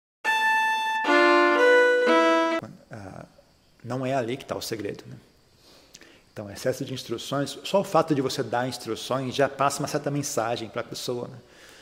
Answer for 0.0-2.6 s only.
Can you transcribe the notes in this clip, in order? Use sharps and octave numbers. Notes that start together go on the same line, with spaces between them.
A5
D4 F4
B4
E4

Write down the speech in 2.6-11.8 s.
ah, não é ali que está o segredo. Né? Então, excesso de instruções, só o fato de você dar instruções já passa uma certa mensagem para a pessoa. Né?